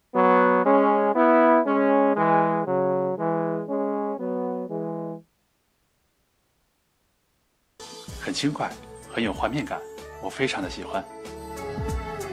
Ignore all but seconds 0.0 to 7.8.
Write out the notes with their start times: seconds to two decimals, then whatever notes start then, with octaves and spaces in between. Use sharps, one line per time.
0.14 F#3 B3
0.64 G#3 C#4
1.15 B3 E4
1.66 G#3 C#4
2.16 E3 G#3
2.67 C#3 F#3
3.17 E3 G#3
3.67 G#3 C#4
4.18 F#3 B3
4.69 E3 G#3